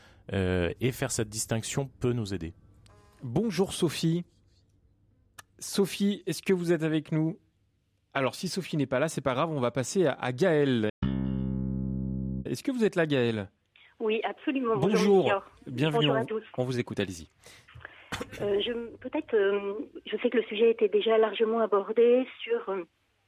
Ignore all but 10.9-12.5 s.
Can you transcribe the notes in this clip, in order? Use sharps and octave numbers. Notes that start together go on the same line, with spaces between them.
C2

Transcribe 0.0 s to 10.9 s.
euh, et faire cette distinction peut nous aider. Bonjour Sophie. Sophie, est-ce que vous êtes avec nous? Alors, si Sophie n'est pas là, c'est pas grave, on va passer à, Gaël.